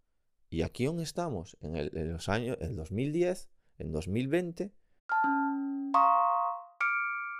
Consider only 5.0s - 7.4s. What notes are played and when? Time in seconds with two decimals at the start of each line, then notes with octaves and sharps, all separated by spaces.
5.09 A5 F6
5.24 C#4
5.94 F5 A#5 C6 C#6 D#6
6.81 D6 F6 C#7 D7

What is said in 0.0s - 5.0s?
Y aquí aún estamos, en, el, los años, en 2010, en 2020,